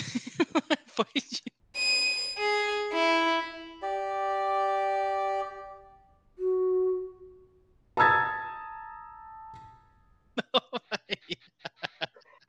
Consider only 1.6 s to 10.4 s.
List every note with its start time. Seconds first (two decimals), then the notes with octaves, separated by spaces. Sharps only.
1.77 D#7
2.38 G#4
2.93 E4
3.82 G4 D5
6.39 F#4
7.97 A5 A#5 D#6 E6 G#6 A6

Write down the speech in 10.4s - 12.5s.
novo.